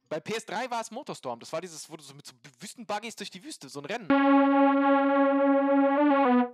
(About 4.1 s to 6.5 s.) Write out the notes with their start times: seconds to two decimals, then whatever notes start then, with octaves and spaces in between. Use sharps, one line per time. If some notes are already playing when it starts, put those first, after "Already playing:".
Already playing: C#4
5.98 D4
6.10 C#4
6.25 B3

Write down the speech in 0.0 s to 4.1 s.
Bei PS3 war es Motorstorm. Das war dieses, wo du so mit so Wüstenbuggies durch die Wüste so ein Rennen